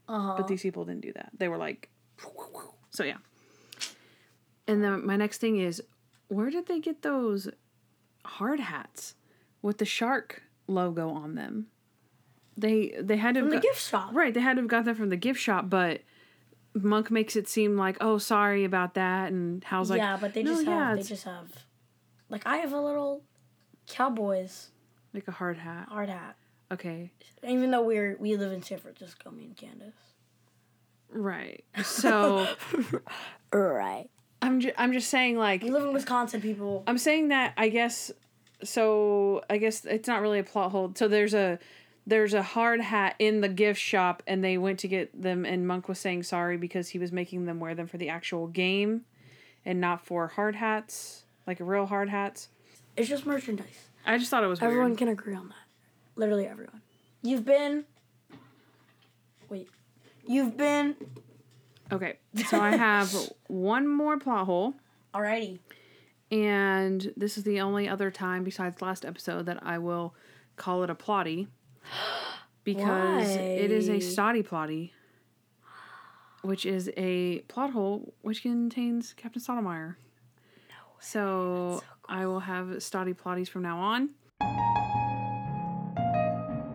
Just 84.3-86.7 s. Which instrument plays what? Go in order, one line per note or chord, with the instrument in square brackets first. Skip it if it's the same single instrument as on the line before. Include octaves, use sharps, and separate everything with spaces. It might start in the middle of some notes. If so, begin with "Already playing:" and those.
[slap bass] A#2 G3 C#4 [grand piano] G#5
[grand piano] A#5
G#5
[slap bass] A#2 G3 C#4
C#3 F3 G#3
[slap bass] A#2 F3 A#3 C#4 [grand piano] F5
[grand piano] D#5
[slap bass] C3 D#3 A#3 C#4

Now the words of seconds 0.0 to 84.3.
Uh-huh. but these people didn't do that they were like so yeah and then my next thing is where did they get those hard hats with the shark logo on them they they had to From the got- gift shop. Right, they had to have got that from the gift shop, but Monk makes it seem like, oh, sorry about that, and how's like, yeah, but they "No, just yeah, have they just have like I have a little Cowboys like a hard hat. hard hat. Okay, Even though we're we live in San Francisco, me and Candace. right. So Right. I'm ju- I'm just saying like We live in Wisconsin, people. I'm saying that I guess so I guess it's not really a plot hole. So there's a there's a hard hat in the gift shop and they went to get them and Monk was saying sorry because he was making them wear them for the actual game and not for hard hats, like real hard hats. It's just merchandise. I just thought it was Everyone weird. can agree on that. Literally everyone. You've been Wait. You've been. Okay, so I have one more plot hole, Alrighty. and this is the only other time besides last episode that I will call it a plotty because it is a Why? stoddy plotty, which is a plot hole which contains Captain Stottlemeyer. No, so, I will have stoddy plotties from now on.